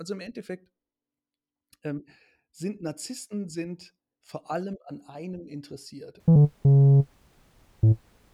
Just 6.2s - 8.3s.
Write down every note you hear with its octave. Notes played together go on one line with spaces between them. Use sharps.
E3
D3
C#3
A2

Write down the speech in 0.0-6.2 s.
Also im Endeffekt ähm, sind Narzissten sind vor allem an einem interessiert.